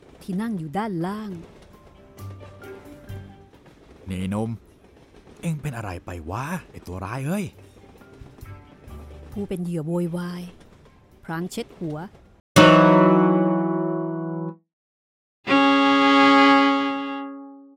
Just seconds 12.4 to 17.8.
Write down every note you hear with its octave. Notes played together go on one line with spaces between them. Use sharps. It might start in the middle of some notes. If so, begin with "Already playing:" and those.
E3 F#3 D#4
C#4 G#4